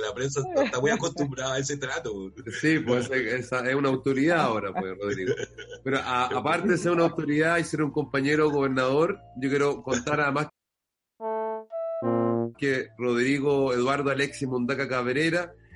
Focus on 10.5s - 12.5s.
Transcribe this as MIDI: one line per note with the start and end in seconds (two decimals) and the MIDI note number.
11.21 11.59 57
11.72 12.01 76
12.02 12.44 46
12.02 12.33 60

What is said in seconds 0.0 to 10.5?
la prensa está muy acostumbrada a ese trato. Sí, pues es, es una autoridad ahora, pues, Rodrigo. Pero aparte de ser una autoridad y ser un compañero gobernador, yo quiero contar además